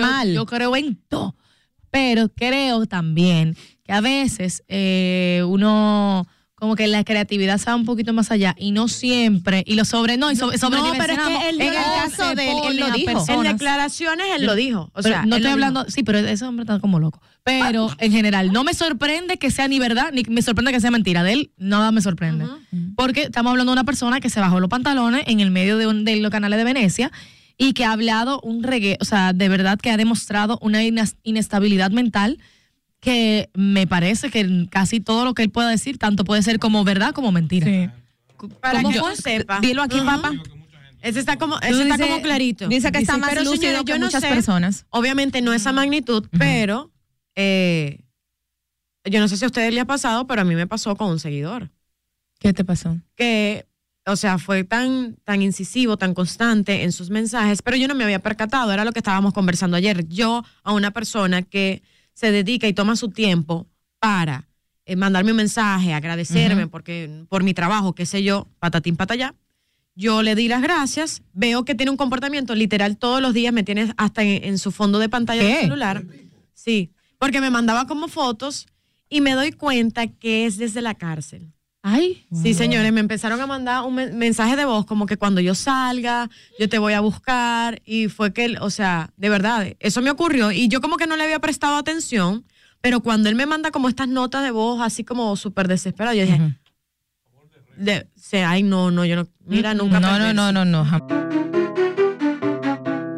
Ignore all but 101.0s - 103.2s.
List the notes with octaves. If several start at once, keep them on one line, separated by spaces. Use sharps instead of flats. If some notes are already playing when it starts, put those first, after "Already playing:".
Already playing: C3
E3 D4
D#4
G#3 F4
F#4
B3 G4
D4
C3 D4
C#4
E3 C#4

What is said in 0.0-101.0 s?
mal. Yo, creo en todo. Pero creo también que a veces eh, uno como que la creatividad se va un poquito más allá y no siempre y lo sobre no y sobre, No, pero es que él En el caso de él, él lo dijo. En declaraciones él lo dijo. O Pero sea, no estoy hablando, dijo. sí, pero ese hombre está como loco. Pero en general, no me sorprende que sea ni verdad, ni me sorprende que sea mentira. De él, nada me sorprende. Porque estamos hablando de una persona que se bajó los pantalones en el medio de, un- de los canales de Venecia y que ha hablado un reggae, o sea, de verdad que ha demostrado una inestabilidad mental que me parece que casi todo lo que él pueda decir, tanto puede ser como verdad como mentira. Para ¿Cómo que fue? tú sepas. Dilo aquí, papá. Ese está como, ese está como clarito. dice que está más pero, lúcido que yo no muchas sé, personas. Obviamente no esa magnitud, pero eh, yo no sé si a ustedes les ha pasado, pero a mí me pasó con un seguidor. ¿Qué te pasó? que, o sea, fue tan, tan incisivo, tan constante en sus mensajes, pero yo no me había percatado, era lo que estábamos conversando ayer. Yo a una persona que se dedica y toma su tiempo para eh, mandarme un mensaje, agradecerme porque, por mi trabajo, qué sé yo, patatín patallá, yo le di las gracias, veo que tiene un comportamiento literal todos los días, me tiene hasta en, en su fondo de pantalla del celular. Sí, porque me mandaba como fotos y me doy cuenta que es desde la cárcel. Ay, Sí, señores, me empezaron a mandar un men- mensaje de voz como que cuando yo salga, yo te voy a buscar y fue que, él, o sea, de verdad, eso me ocurrió y yo como que no le había prestado atención, pero cuando él me manda como estas notas de voz así como súper desesperado, yo dije, de- se- ay, no, no, yo no, mira, nunca No, no, perversa. no, no, no, jamás.